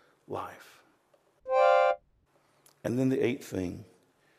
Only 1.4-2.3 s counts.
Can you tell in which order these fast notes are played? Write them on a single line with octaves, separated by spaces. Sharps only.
C5 G5 D5 F5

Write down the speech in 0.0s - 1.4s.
life.